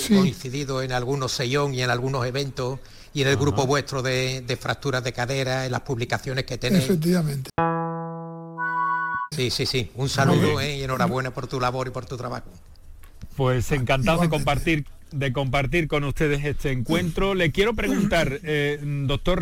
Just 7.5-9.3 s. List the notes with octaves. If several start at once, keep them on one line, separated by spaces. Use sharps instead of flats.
E3 G#5
B5 C#6 F#6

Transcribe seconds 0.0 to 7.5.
coincidido en algunos sillón y en algunos eventos y en el grupo vuestro de, fracturas de cadera, en las publicaciones que tenéis. Efectivamente.